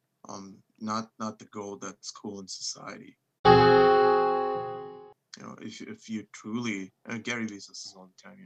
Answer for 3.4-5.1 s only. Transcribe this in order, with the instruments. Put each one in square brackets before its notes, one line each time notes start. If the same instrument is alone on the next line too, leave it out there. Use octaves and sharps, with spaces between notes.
[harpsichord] C4 F#4 G#4